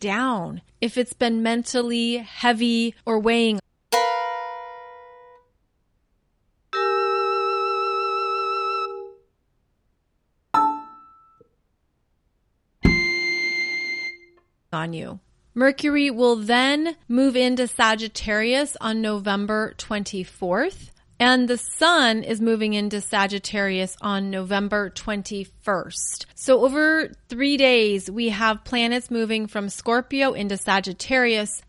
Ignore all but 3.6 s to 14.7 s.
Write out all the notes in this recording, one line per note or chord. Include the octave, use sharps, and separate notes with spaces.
A#4 B4 F5 B5
G4 A#4 G#5 E6
A5 E6
F4 C7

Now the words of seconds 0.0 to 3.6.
down if it's been mentally heavy or weighing